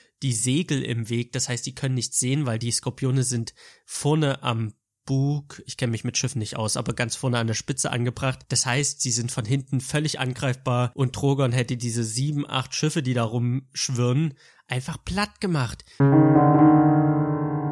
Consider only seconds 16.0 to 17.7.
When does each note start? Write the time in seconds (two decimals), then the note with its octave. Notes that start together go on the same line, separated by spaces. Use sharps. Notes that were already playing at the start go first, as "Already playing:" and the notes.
Already playing: C#3
16.12 D#3
16.35 D3
16.54 D3
16.58 D#3